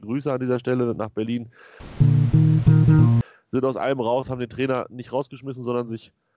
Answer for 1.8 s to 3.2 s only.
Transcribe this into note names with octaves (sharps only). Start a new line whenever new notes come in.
A#2 D3
A#2 D#3
A#2 D#3
D#3
A#2